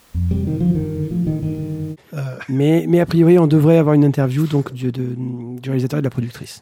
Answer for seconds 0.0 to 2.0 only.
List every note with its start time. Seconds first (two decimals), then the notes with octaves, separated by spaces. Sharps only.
0.14 F2
0.31 C3 G3
0.46 G2 D#3
0.60 D3 F3
0.75 G2 D#3
0.95 D3
1.10 A2 F3
1.26 A2 D#3
1.42 G2 D#3
1.58 D3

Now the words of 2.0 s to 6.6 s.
Euh, Mais, mais a priori, on devrait avoir une interview donc du, de- du réalisateur et de la productrice.